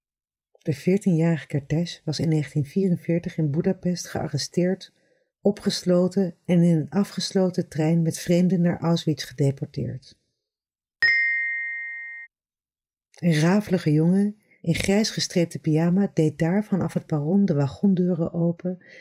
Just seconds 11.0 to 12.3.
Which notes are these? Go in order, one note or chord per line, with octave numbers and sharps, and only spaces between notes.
A#6
C7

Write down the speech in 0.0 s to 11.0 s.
De 14-jarige Kertész was in 1944 in Budapest gearresteerd opgesloten en in een afgesloten trein met vreemden naar Auschwitz gedeporteerd.